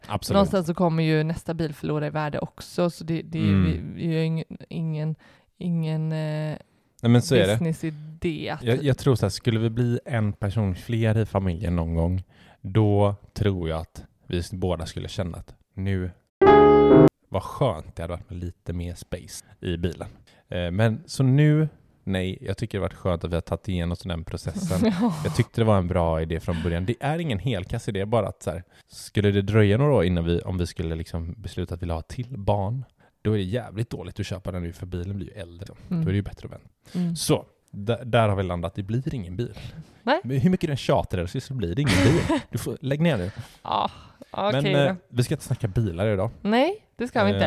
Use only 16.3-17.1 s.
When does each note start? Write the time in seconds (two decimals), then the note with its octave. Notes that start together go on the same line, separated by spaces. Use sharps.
16.41 G4
16.45 D2 G#4
16.90 C3 D#3